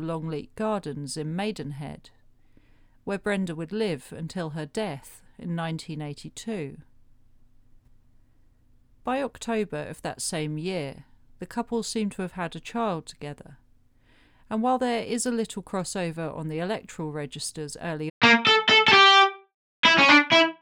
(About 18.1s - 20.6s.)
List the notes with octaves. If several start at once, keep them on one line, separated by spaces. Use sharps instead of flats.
A#3
A4
A4
A4
G4
E4
C#4
D4
E4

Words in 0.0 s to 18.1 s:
Longleat Gardens in Maidenhead, where Brenda would live until her death in 1982. By October of that same year, the couple seem to have had a child together and while there is a little crossover on the electoral registers early